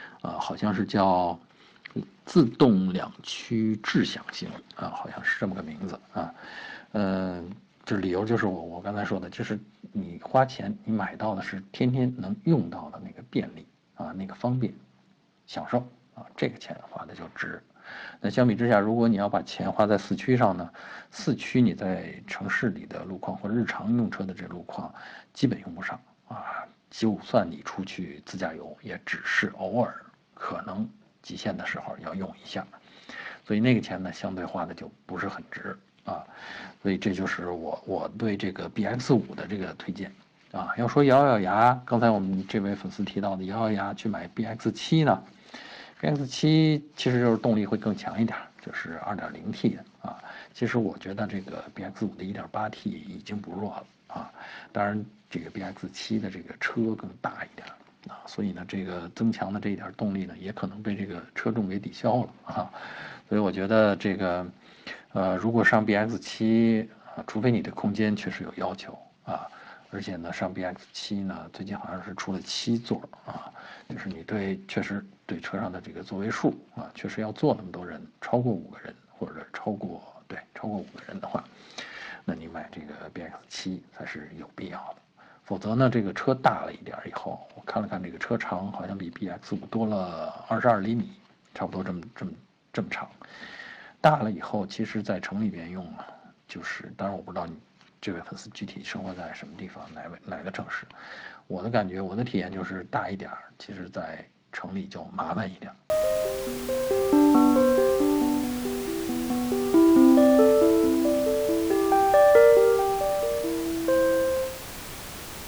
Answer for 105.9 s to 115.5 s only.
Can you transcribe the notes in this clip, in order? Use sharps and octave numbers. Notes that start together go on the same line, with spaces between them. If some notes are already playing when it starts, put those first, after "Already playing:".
Already playing: D#5
C5
G4
B3
C5
G4
D4
B3
C5
G4
D4
B3
B3
G4
E4
B3
B3
G4
E4
C4
D5
A4
E4
C4
D5
A4
E4
G4
G5
D5
A#4
G4
G5
D5
A#4
E4
E4
C5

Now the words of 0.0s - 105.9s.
呃，好像是叫。自动两驱智享型啊，好像是这么个名字啊，嗯，这理由就是我我刚才说的，就是你花钱你买到的是天天能用到的那个便利啊，那个方便，享受啊，这个钱花的就值。那相比之下，如果你要把钱花在四驱上呢，四驱你在城市里的路况或日常用车的这路况基本用不上啊，就算你出去自驾游，也只是偶尔可能。极限的时候要用一下，所以那个钱呢，相对花的就不是很值啊。所以这就是我我对这个 BX 五的这个推荐 啊。要说咬咬牙，刚才我们这位粉丝提到的咬咬牙去买 BX 七呢，BX 七其实就是动力会更强一点，就是 2.0T 的啊。其实我觉得这个 BX 五的 1.8T 已经不弱了啊。当然，这个 BX 七的这个车更大一点。啊，所以呢，这个增强的这一点动力呢，也可能被这个车重给抵消了啊。所以我觉得这个，呃，如果上 BX 七啊，除非你的空间确实有要求啊，而且呢，上 BX 七呢，最近好像是出了七座啊，就是你对确实对车上的这个座位数啊，确实要坐那么多人，超过五个人或者超过对超过五个人的话，那你买这个 BX 七才是有必要的。否则呢，这个车大了一点以后，我看了看这个车长，好像比 BX 五多了二十二厘米，差不多这么这么这么长。大了以后，其实在城里边用啊，就是当然我不知道你这位粉丝具体生活在什么地方，哪位哪个城市。我的感觉，我的体验就是大一点儿，其实在城里就麻烦一点，